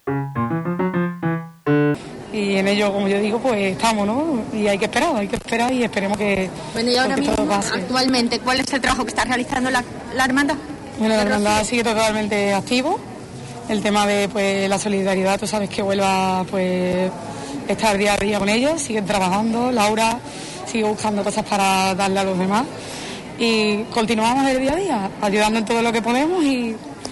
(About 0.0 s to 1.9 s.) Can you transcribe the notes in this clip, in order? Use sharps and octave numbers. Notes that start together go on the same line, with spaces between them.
C#3
A#2
E3
F3
F#3
F3
E3
D3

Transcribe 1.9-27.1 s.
y en ello, como yo digo, pues estamos, ¿no? Y hay que esperar, hay que esperar y esperemos que, Bueno, y ahora que todo mismo, pase. actualmente, ¿cuál es el trabajo que está realizando la, la hermandad? Bueno, la ¿De hermandad sigue totalmente activo. El tema de pues la solidaridad, tú sabes que vuelva pues estar día a día con ellos, siguen trabajando, Laura sigue buscando cosas para darle a los demás y continuamos el día a día, ayudando en todo lo que podemos y,